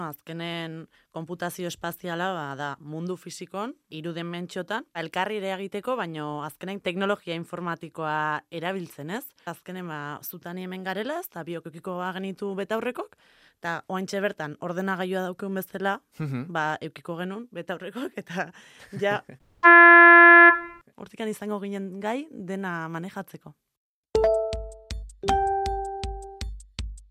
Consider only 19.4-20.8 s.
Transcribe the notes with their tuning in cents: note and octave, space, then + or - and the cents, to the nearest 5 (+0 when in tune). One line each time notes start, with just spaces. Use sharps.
F4 -35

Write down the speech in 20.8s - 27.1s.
hortikan izango ginen gai dena manejatzeko.